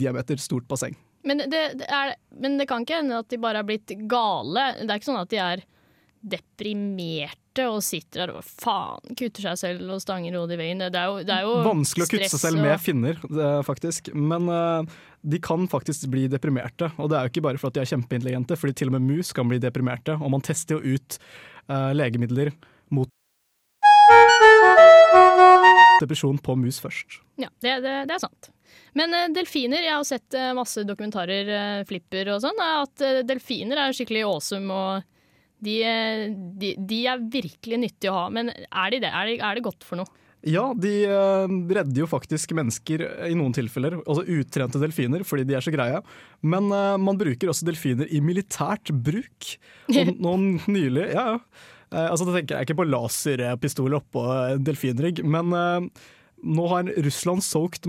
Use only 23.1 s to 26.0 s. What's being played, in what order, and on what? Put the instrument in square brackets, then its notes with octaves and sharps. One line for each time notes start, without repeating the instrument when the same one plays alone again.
[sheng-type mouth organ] G#5
A#4
F#6
A4
F#4
E5
F#4
F#4
A#5
A#5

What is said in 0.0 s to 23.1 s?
diameter stort basseng. Men det, det er, men det kan ikke hende at de bare er blitt gale. Det er ikke sånn at de er deprimerte og sitter der og faen kutter seg selv og stanger hodet i veien. Det er jo, det er jo Vanskelig å kutte seg selv med finner, faktisk. Men uh, de kan faktisk bli deprimerte. Og det er jo ikke bare for at de er kjempeintelligente, fordi til og med mus kan bli deprimerte. Og man tester jo ut uh, legemidler mot